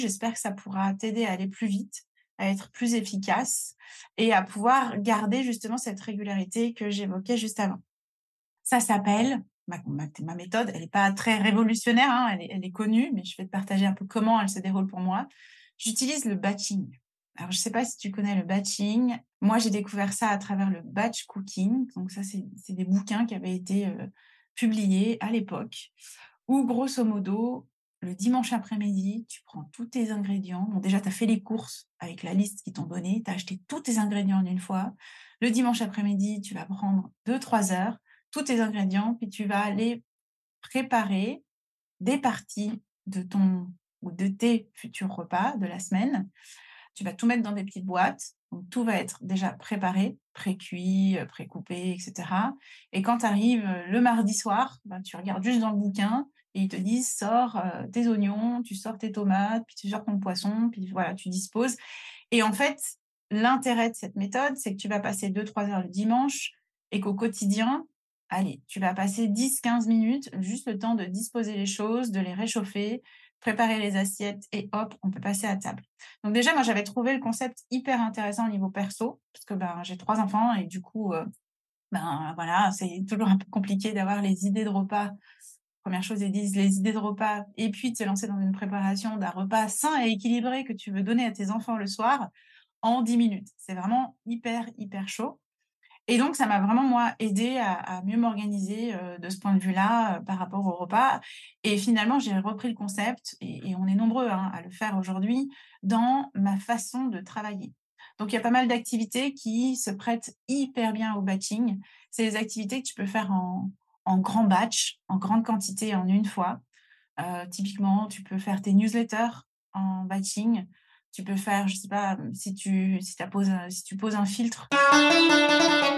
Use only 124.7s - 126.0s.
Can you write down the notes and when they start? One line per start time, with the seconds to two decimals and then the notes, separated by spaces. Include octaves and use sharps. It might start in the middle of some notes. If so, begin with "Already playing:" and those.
124.72 C#4
124.92 D4
125.10 E4
125.29 D4
125.49 D4
125.59 E4
125.68 D4
125.82 C#4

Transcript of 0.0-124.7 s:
J'espère que ça pourra t'aider à aller plus vite, à être plus efficace et à pouvoir garder justement cette régularité que j'évoquais juste avant. Ça s'appelle ma, méthode. Elle n'est pas très révolutionnaire, hein, elle, est, elle est connue, mais je vais te partager un peu comment elle se déroule pour moi. J'utilise le batching. Alors, je sais pas si tu connais le batching. Moi, j'ai découvert ça à travers le batch cooking. Donc, ça, c'est des bouquins qui avaient été euh, publiés à l'époque où grosso modo, le dimanche après-midi, tu prends tous tes ingrédients. Bon, déjà, tu as fait les courses avec la liste qu'ils t'ont donnée, tu as acheté tous tes ingrédients en une fois. Le dimanche après-midi, tu vas prendre deux, trois heures, tous tes ingrédients, puis tu vas aller préparer des parties de ton ou de tes futurs repas de la semaine. Tu vas tout mettre dans des petites boîtes. Donc, tout va être déjà préparé, pré-cuit, euh, pré-coupé, etc. Et quand tu arrives le mardi soir, ben, tu regardes juste dans le bouquin et ils te disent sors euh, tes oignons, tu sors tes tomates, puis tu sors ton poisson, puis voilà, tu disposes. Et en fait, l'intérêt de cette méthode, c'est que tu vas passer 2-3 heures le dimanche et qu'au quotidien, allez, tu vas passer 10-15 minutes, juste le temps de disposer les choses, de les réchauffer, préparer les assiettes et hop, on peut passer à table. Donc déjà, moi, j'avais trouvé le concept hyper intéressant au niveau perso, parce que ben, j'ai trois enfants et du coup, euh, ben voilà, c'est toujours un peu compliqué d'avoir les idées de repas Première chose, ils disent les idées de repas et puis de se lancer dans une préparation d'un repas sain et équilibré que tu veux donner à tes enfants le soir en 10 minutes. C'est vraiment hyper, hyper chaud. Et donc, ça m'a vraiment, moi, aidé à, mieux m'organiser euh, de ce point de vue-là euh, par rapport au repas. Et finalement, j'ai repris le concept, et, on est nombreux hein, à le faire aujourd'hui, dans ma façon de travailler. Donc, il y a pas mal d'activités qui se prêtent hyper bien au batching. C'est des activités que tu peux faire en, en grand batch, en grande quantité en une fois. Euh, typiquement, tu peux faire tes newsletters en batching. Tu peux faire, je sais pas, si tu si poses si tu poses un filtre